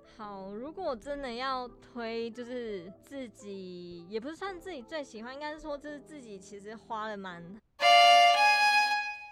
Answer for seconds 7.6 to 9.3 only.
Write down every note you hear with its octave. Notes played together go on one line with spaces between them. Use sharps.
D5 F5
G#5